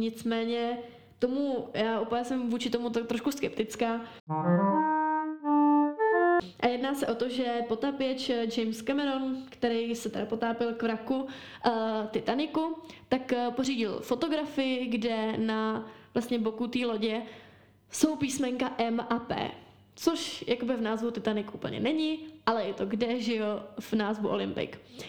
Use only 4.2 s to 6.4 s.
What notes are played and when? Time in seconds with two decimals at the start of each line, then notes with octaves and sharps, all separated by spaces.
4.29 D#3
4.43 F3
4.57 G3
4.71 D#4
5.42 D4
5.99 A4
6.13 F4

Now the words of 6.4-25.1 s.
A jedná se o to, že potapěč James Cameron, který se teda potápil k vraku uh, Titaniku, tak uh, pořídil fotografii, kde na vlastně boku té lodě jsou písmenka M a P. Což jakoby v názvu Titanic úplně není, ale je to kde, že jo, v názvu Olympic.